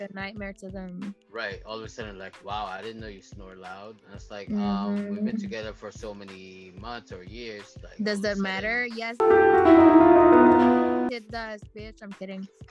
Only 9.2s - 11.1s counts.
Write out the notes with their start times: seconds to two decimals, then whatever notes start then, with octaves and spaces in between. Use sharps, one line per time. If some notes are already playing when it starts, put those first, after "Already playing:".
Already playing: F4 G4 A4
9.30 G4
9.53 F#4
9.65 E4
9.77 D#4
9.89 E4
10.00 F4
10.16 D#4
10.32 B3
10.47 B3